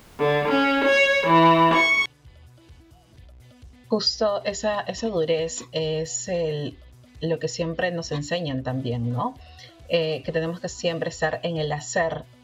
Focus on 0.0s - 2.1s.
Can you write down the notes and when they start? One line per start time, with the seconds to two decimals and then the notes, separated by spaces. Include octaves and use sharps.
0.18 D3
0.48 C#4
0.84 C#5
1.27 E3
1.74 C#6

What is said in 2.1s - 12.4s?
Justo esa, esa durez es lo que siempre nos enseñan también, ¿no? Eh, que tenemos que siempre estar en el hacer